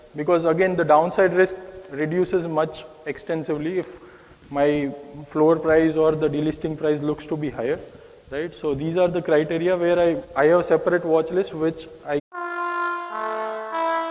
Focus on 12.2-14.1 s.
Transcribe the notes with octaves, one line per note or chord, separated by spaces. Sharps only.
F4
A3
E4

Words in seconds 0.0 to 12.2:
Because again, the downside risk reduces much extensively if my floor price or the delisting price looks to be higher, right? So these are the criteria where I, I have a separate watch list which I